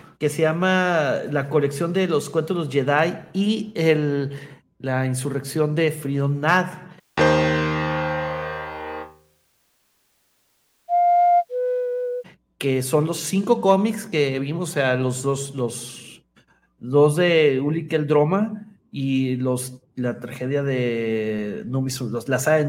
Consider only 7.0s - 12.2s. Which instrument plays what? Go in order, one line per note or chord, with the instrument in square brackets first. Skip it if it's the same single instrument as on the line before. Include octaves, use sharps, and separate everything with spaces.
[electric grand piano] D#2 D#3 C5
[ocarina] F5
B4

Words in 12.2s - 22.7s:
que son los cinco cómics que vimos, o sea, los dos, los dos de Ulik el Droma y los, la tragedia de Numisun, los, la saga de